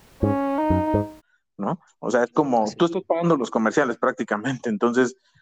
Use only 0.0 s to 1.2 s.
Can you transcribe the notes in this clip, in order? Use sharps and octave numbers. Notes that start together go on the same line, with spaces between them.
G#2 C#4
D#4
F#2
G#2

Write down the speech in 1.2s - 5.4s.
¿no? O sea, es como, tú estás pagando los comerciales prácticamente, entonces,